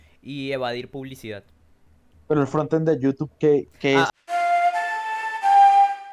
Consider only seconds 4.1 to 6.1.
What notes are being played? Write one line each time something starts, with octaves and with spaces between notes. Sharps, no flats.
F5
A5
G5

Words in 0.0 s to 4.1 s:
y evadir publicidad. Pero el frontend de YouTube, ¿qué, qué Ah, es?